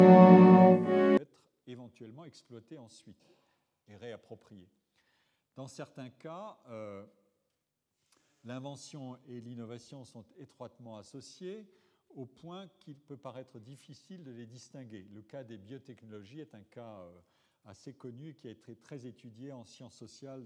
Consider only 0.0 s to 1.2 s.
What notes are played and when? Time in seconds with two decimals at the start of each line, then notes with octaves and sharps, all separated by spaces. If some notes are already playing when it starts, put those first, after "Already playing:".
Already playing: A2 F3 F#3 A#3 D4 F#4
0.83 G#3 C#4 F#4